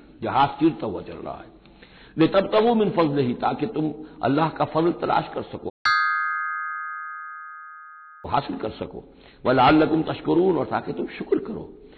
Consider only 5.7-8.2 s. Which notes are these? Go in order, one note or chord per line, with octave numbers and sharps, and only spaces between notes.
D#6 F6 G6 G#6 C7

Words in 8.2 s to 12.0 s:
हासिल कर सको। वह लाल लगुम तश्करून, और ताकि तुम शुक्र करो।